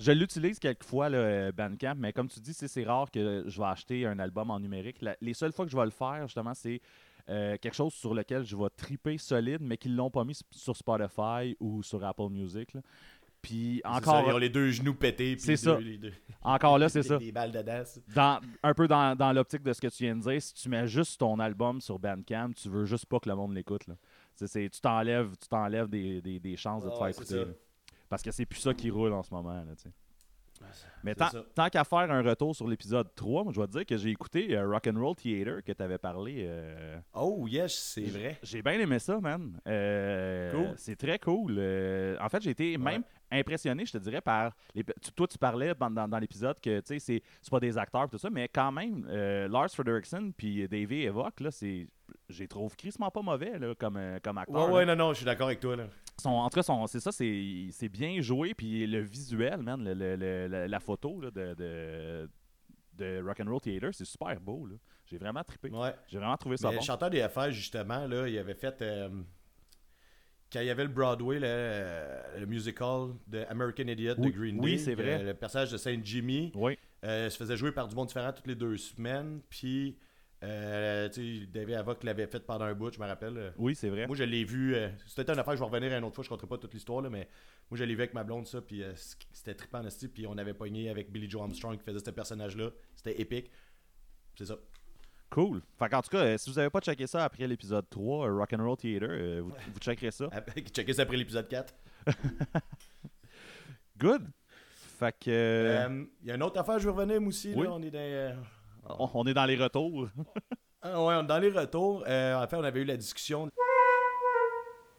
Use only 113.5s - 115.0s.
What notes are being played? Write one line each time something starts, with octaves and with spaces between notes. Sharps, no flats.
B4
C5
B4
B4
A#4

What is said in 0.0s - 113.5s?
Je l'utilise quelquefois, le Bandcamp, mais comme tu dis, c'est c'est rare que je vais acheter un album en numérique. La- les seules fois que je vais le faire, justement, c'est euh, quelque chose sur lequel je vais triper solide, mais qu'ils l'ont pas mis sur Spotify ou sur Apple Music. là. Puis ça, encore, ils ont les deux genoux pétés. C'est ça. les deux- encore là, c'est ça. Des balles dans, un peu dans, dans l'optique de ce que tu viens de dire, si tu mets juste ton album sur Bandcamp, tu veux juste pas que le monde l'écoute. Tu t'enlèves des, des- des chances de te Ah faire écouter. Parce que c'est plus ça qui roule en ce moment. Là. Mais tant, qu'à faire un retour sur l'épisode 3, moi, je vais te dire que j'ai écouté euh, Rock'n'Roll Theater que tu avais parlé. euh, Oh, yes, c'est vrai. j'ai bien aimé ça, man. Euh, Cool. C'est très cool. En fait, j'ai été même impressionné, je te dirais, par. Les, toi, tu parlais dans, dans- dans l'épisode que, tu sais, c'est c'est pas des acteurs, tout ça, mais quand même, Lars Frederiksen puis Davey Evoque, là, c'est. J'ai trouvé crissement pas mauvais, là, comme, comme acteur. Ouais, ouais, là. non, non, je suis d'accord avec toi. Là. Son- en tout cas, son- c'est ça, c'est bien joué, puis le visuel, man, le- le- le- la, photo là, de, de, de Rock'n'Roll Theater, c'est super beau. J'ai vraiment trippé. Ouais. J'ai vraiment trouvé ça Mais bon. le chanteur des FR, justement, là, il avait fait. euh, quand il y avait le Broadway, euh, le musical de American Idiot Oui, de Green Day, oui, c'est vrai. Le personnage de Saint Jimmy Oui. euh, se faisait jouer par du monde différent toutes les deux semaines. Puis Euh, David Avoc l'avait fait pendant un bout, je me rappelle. Oui, c'est vrai. Moi, je l'ai vu. euh, c'était une affaire, je vais revenir une autre fois, je ne compterai pas toute l'histoire, là, mais moi, je l'ai vu avec ma blonde, ça, puis euh, c'était trippant, esti, puis on avait pogné avec Billy Joe Armstrong qui faisait ce personnage-là. C'était épique. C'est ça. Cool. Fait qu'en tout cas, euh, si vous n'avez pas checké ça après l'épisode 3, euh, Rock'n'Roll Theater, vous, vous checkerez ça. Checker ça après l'épisode 4. Good. Fait que. Il y a une autre affaire, je veux revenir, moi aussi. Oui. Là, on est dans. On, on est dans les retours. Ah ouais, on- dans les retours, euh, en fait, on avait eu la discussion de